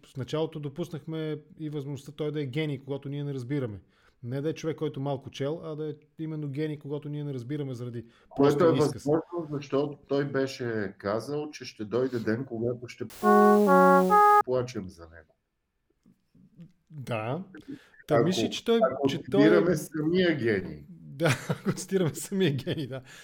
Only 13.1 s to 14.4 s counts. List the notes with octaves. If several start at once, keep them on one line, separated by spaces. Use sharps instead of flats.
G#3 F#4
F#3 C#4
G#4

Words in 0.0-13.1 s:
В началото допуснахме и възможността той да е гений, когато ние не разбираме. Не да е човек, който малко чел, а да е именно гений, когато ние не разбираме заради Което е възможно, защото той беше казал, че ще дойде ден, когато ще